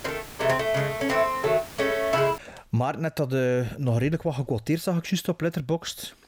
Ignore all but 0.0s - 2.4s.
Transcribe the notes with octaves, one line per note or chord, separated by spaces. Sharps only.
D#3 A3 C4
C3 E3 G#3 A3
C4
A3
C#3 G#3
C#4
A2 E3 A3 C4
D#3 F#3 A3
A2 G#3 A3 C#4
C#3 E3 G#3 C#4 E4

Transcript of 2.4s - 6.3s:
Maar net dat eh, nog redelijk wat gequoteerd zag ik juist op Letterboxd.